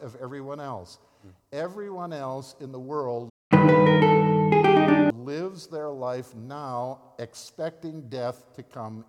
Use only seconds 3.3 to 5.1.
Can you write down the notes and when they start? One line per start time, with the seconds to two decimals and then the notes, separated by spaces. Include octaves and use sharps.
3.53 G2 D#3 B4
3.69 B4
3.86 A#4
4.02 A4
4.52 G#4
4.64 G4
4.77 D#4
4.88 D4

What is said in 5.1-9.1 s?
lives their life now expecting death to come